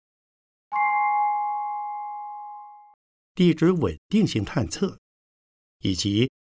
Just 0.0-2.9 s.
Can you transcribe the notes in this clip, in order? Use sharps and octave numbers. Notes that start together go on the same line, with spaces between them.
G#5 C6 C#6 C7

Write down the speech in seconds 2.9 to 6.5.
地质稳定性探测，以及